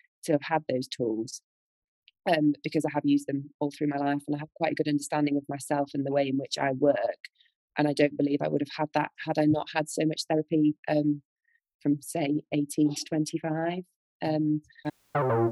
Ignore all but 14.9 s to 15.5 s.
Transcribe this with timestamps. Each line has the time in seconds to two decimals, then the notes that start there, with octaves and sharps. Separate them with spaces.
15.15 D3
15.22 C3
15.29 A#2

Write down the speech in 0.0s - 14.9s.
to have had those tools um, because I have used them all through my life and I have quite a good understanding of myself and the way in which I work and I don't believe I would have had that had I not had so much therapy um, from say 18 to 25 um,